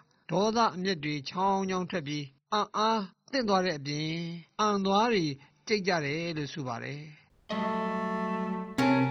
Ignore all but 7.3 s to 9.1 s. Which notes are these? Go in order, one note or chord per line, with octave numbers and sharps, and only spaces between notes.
F#3 G3 A3 D#5
C3 C4 C#4 A#4 A5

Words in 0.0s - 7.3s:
ဒေါသအမျက်တွေချောင်းချောင်းထွက်ပြီးအံ့အားတင့်သွားတဲ့အပြင်အံသွားတွေကြိတ်ကြတယ်လို့ဆိုပါတယ်